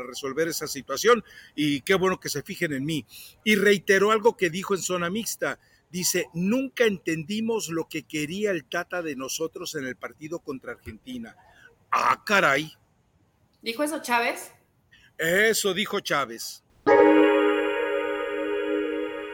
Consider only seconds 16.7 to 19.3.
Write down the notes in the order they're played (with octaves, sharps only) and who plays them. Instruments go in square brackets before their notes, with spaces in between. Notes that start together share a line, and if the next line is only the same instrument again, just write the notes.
[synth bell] D#4 G#4 A#4 B4 C#5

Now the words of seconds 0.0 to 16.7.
resolver esa situación y qué bueno que se fijen en mí. Y reiteró algo que dijo en zona mixta. Dice, nunca entendimos lo que quería el Tata de nosotros en el partido contra Argentina. Ah, caray. ¿Dijo eso Chávez? Eso dijo Chávez.